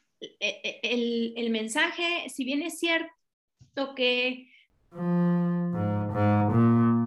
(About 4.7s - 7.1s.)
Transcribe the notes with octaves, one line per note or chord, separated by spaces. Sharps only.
F3
G#2
G#2
A#2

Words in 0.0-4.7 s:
e, e, el, el mensaje, si bien es cierto que